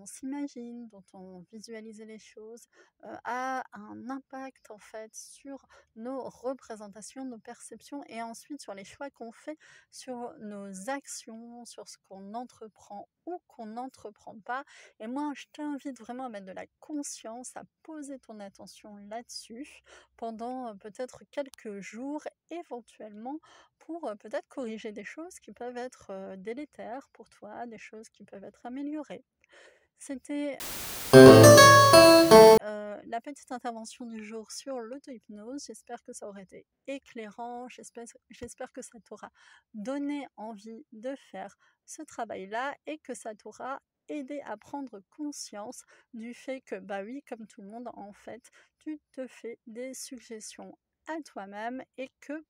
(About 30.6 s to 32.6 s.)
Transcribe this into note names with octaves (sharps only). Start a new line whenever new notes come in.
C3
A2
D5
C#5
E4
A3